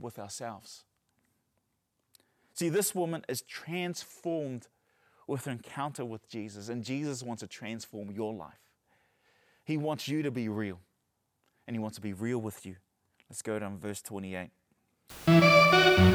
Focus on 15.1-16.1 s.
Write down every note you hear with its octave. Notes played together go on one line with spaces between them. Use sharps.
E3
D5
F#4
F#2